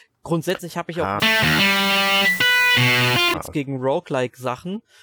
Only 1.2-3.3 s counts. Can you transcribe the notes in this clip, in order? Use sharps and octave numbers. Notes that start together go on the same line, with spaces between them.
A3
D#2
G3
B4
B2
F4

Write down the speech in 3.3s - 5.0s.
nichts gegen Roguelike-Sachen